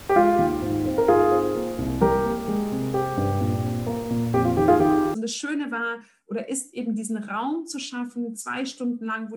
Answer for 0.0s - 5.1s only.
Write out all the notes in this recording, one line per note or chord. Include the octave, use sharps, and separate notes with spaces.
G4
G#3 F4
D#2
G#2
C4
A#4
G#2 F4 G#4
C4
A#3
C2
G3 G4 A#4
A#3
G#3
C3
C4 G4
G2
A#2
C4
A#3
A#2
F2 G4
F4
D#3 G4
F4 G#4
D#3 G4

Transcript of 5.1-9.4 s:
Und das Schöne war oder ist eben diesen Raum zu schaffen, zwei Stunden lang, wo